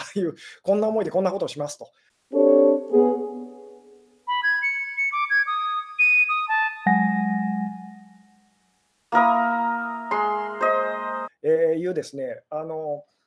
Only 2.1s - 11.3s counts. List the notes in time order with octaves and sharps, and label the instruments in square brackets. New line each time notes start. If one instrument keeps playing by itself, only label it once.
[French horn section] C4 D4 G4 A4 C#5
B3 G#4
[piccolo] B5
G#6
C#7
C#7
D6
G#6
D#6
D#7
D#6
A5
[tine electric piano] F#3 G#3 F#5 G#5 A#6
[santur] A#3 E4 A#4 D#6
G#3 C6
C5 D#5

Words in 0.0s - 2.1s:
いう、こんな思いでこんなことをしますと